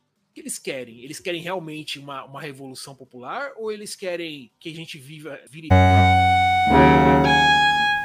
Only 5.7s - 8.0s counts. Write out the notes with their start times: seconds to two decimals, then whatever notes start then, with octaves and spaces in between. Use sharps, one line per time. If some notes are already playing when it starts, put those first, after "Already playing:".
Already playing: F#2 F#5
6.69 D#2 C#3 F#3
7.24 G#5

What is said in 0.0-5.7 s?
Que eles querem? Eles querem realmente uma, uma revolução popular ou eles querem que a gente viva, vire